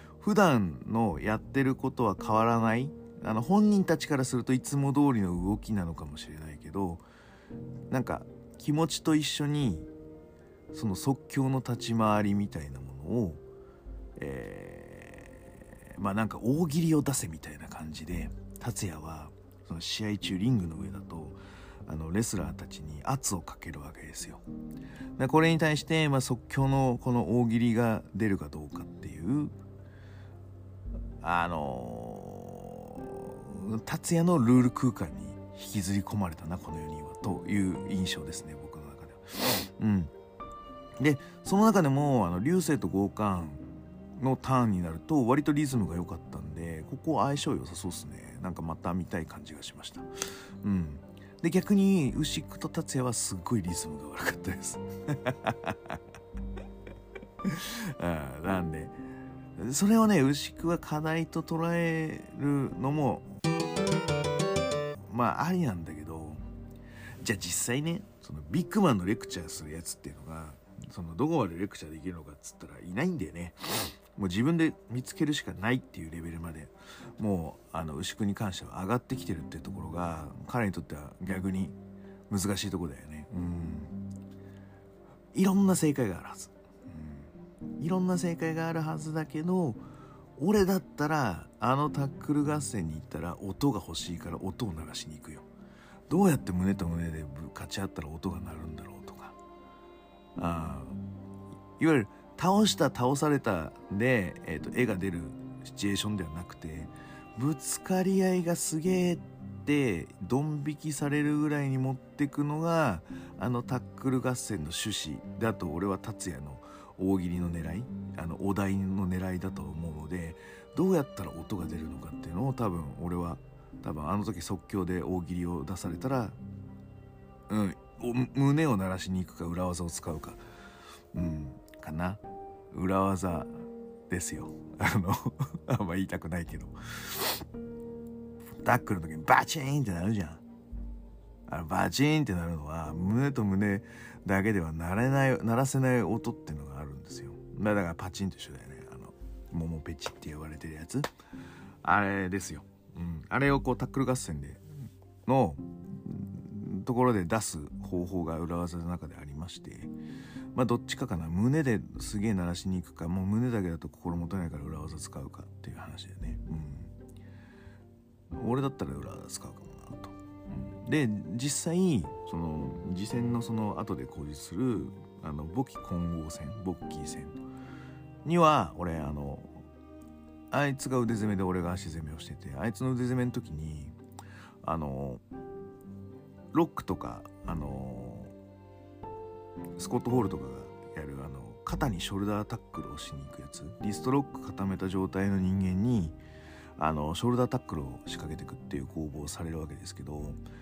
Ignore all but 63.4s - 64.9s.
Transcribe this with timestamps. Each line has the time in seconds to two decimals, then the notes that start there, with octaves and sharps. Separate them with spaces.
63.44 E3 G4
63.60 B3 G#4
63.76 G3 A4
63.87 B4
63.91 E3 A#4
64.08 D3 A#4
64.24 D3 B4
64.39 G3 C#5
64.56 C4 D5
64.71 D3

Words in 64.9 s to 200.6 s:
まあありなんだけどじゃあ実際ねそのビッグマンのレクチャーするやつっていうのがそのどこまでレクチャーできるのかっつったらいないんだよね。もう自分で見つけるしかないっていうレベルまでもうあの牛久に関しては上がってきてるっていうところが彼にとっては逆に難しいとこだよね。うん。いろんな正解があるはず、うん、いろんな正解があるはずだけど俺だったらあのタックル合戦に行ったら音が欲しいから音を鳴らしに行くよ。どうやって胸と胸で勝ち合ったら音が鳴るんだろうとか。あいわゆる倒した倒されたで、えーと、絵が出るシチュエーションではなくてぶつかり合いがすげえってドン引きされるぐらいに持ってくのがあのタックル合戦の趣旨だと俺は達也の大喜利の狙いあのお題の狙いだと思うのでどうやったら音が出るのかっていうのを多分俺は多分あの時即興で大喜利を出されたらうん胸を鳴らしに行くか裏技を使うかうんかな。裏技ですよ。あのあんま言いたくないけど。タックルの時にバチーンってなるじゃん。あのバチーンってなるのは胸と胸だけでは鳴れない鳴らせない音っていうのがあるんですよ。だからパチンと一緒だよね。あの桃ペチって言われてるやつ。あれですよ、うん、あれをこうタックル合戦でのところで出す方法が裏技の中でありましてまあどっちかかな。胸ですげえ鳴らしに行くかもう胸だけだと心もとないから裏技使うかっていう話でね。うん。俺だったら裏技使うかもなと、うん、で実際その次戦のその後で講じするあの簿記混合戦ボッキー戦には俺あのあいつが腕攻めで俺が足攻めをしててあいつの腕攻めの時にあのロックとかあのスコット・ホールとかがやるあの肩にショルダータックルをしに行くやつ。リストロック固めた状態の人間にあのショルダータックルを仕掛けていくっていう攻防をされるわけですけど、